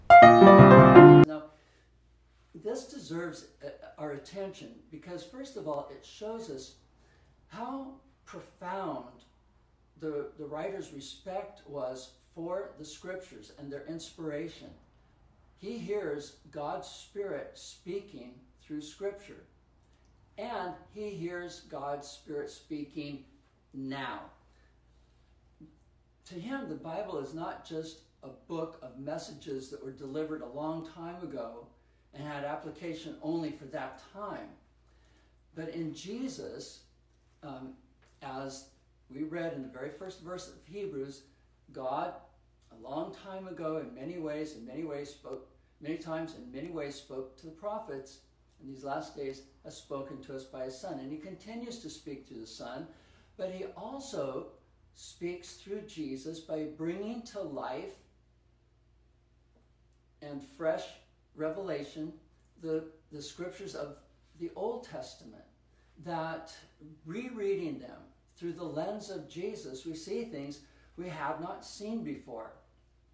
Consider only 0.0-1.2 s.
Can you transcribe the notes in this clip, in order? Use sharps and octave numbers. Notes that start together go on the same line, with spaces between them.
F5
A#2 D#5
G3
D5
C2
C5
C2
D3 F4